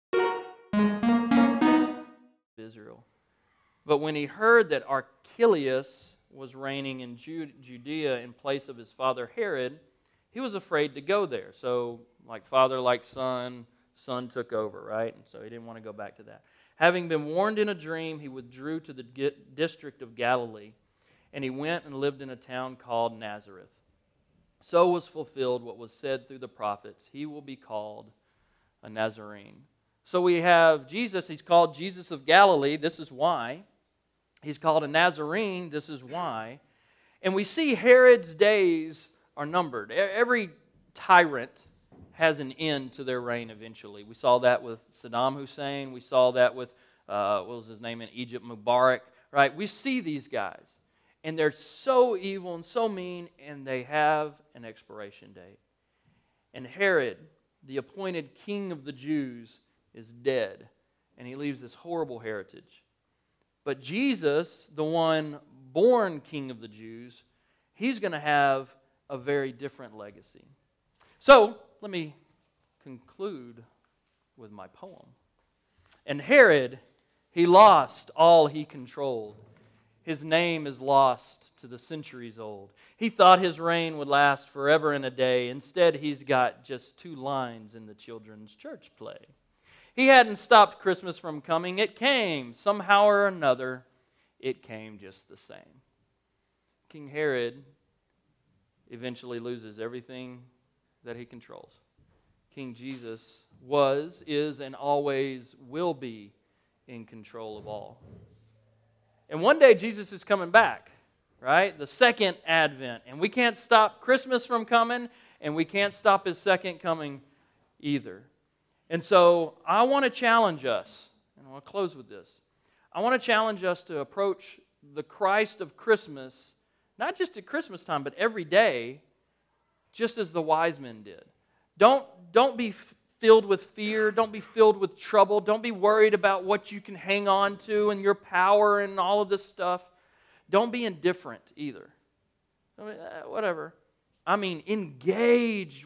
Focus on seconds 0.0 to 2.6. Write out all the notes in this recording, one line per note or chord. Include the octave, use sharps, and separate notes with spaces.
F#4 A#4
G#3
A#3
A#3 C#4
B3 D#4